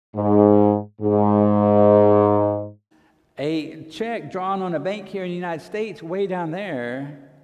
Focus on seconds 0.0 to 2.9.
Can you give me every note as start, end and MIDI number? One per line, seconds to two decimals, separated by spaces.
0.16 0.78 44
1.01 2.70 44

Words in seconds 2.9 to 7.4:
a check drawn on a bank here in the United States way down there